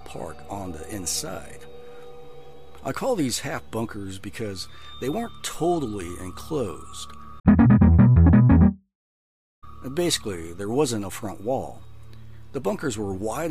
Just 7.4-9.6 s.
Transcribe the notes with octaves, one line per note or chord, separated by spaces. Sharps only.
E2 G#3 B3
A#3 C#4
B2
G#3 B3
E2 G3 A#3
B2 G3 A#3
E2
C#4
B2 G#3 B3
E2 A#3 C#4
G3 A#3